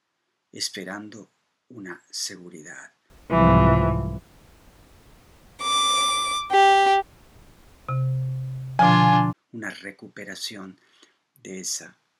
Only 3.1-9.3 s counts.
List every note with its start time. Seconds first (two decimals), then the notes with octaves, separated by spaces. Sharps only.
3.30 C2 G#2 E3 F3
5.62 D6
6.51 G4
7.89 C3
8.79 B2 D3 F3 D4 F4 G#5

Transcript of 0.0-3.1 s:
esperando una seguridad,